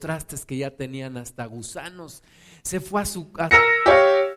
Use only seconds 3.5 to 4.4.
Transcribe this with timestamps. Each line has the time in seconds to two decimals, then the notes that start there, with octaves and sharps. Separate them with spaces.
3.51 A#4 E6 A#6 C#7
3.86 G4 C#5 F5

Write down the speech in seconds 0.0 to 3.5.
trastes que ya tenían hasta gusanos. Se fue a su, a